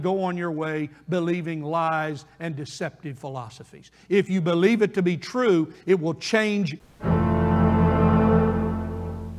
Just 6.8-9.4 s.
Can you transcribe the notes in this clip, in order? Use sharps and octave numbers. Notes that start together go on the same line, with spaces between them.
F1 F2 E3 A3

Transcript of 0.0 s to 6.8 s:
go on your way believing lies and deceptive philosophies. If you believe it to be true, it will change